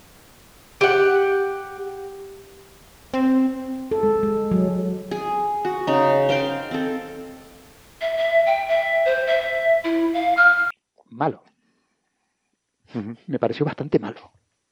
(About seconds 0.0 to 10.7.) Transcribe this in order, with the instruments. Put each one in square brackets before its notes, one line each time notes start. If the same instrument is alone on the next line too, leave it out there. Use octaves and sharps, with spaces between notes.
[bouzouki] G4 F#5
[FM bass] C4
[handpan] A4
G#3
G#3
F#3
[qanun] G#4
F#4
C#3 D#4
C5 F5 G5 C6
C4 A4
[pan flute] E5
E5
G5
E5
C5
E5
E4
F5
F6